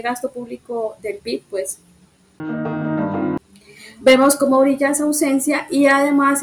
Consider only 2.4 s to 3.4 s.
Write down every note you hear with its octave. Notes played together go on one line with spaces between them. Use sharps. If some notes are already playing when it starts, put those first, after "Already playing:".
Already playing: D#3
A#3 D#4
D#3
A#3 D#4
G2
D#3 C4 F4